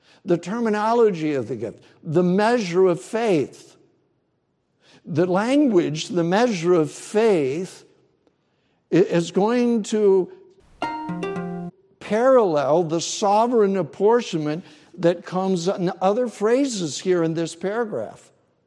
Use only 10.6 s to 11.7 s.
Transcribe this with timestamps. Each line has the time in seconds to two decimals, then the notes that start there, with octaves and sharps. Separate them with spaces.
10.82 D#4 F5 A#5
11.09 F3
11.23 G4
11.36 F3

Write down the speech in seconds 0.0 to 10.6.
The terminology of the gift, the measure of faith. The language, the measure of faith, is going to